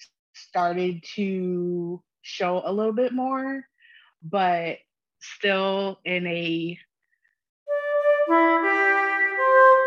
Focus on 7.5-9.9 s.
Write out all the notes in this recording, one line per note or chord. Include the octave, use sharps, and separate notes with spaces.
D5
D5
E4
G4
C5